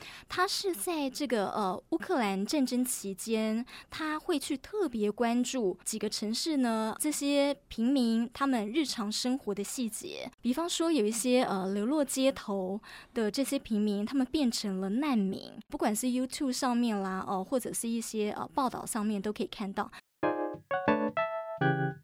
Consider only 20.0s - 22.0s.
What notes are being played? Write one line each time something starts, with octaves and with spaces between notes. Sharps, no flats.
D#4 F4 G#4 C5 D5 G#5
C#5 F#5
A3 D4 B4 C#5 A5
E5 A5
C#3 E3 G4 G5 F#6 G#6